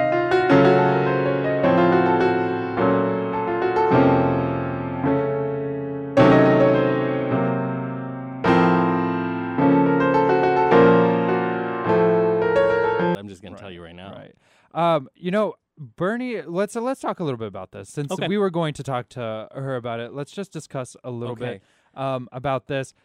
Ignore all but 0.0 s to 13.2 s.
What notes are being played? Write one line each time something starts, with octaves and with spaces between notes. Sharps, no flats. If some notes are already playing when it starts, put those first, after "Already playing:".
Already playing: C3 D#3 C4 D#5 F5
F4
F#4
C#3 F#3 A3 C#4 F4
F#4
A4
A#4
C5
C#5
D#5
A2 F3 C4 C#5
F4
F#4
A4
F#4
A#2 F#3 A3 C#4
A4
F4
F#4
A4
F2 C3 F3 A#3 C#4
C#3 A3 C#4
C3 D#3 F#3 A3 C#4 C#5
D#5
D#5
C#5
C5
C3 F#3 A#3
A2 F3 C4 A#4
C#3 F3 A#3 C#4 A4
A4
A#4
C5
A4
F#4
F#4
A4
A#2 F3 A#3 C#4 A#4
F#4
A2 F3 A3
A#4
C#5
A#4
A4
F3